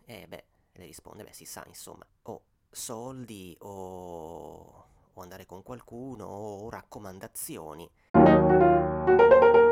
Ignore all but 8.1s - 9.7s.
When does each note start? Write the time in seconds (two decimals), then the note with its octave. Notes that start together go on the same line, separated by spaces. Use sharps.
8.14 D#2 D#3 F#3 F4
8.26 D#4
8.49 F#4
8.60 F4
9.07 F#4
9.19 A#4
9.31 C5
9.42 A#4
9.54 A#4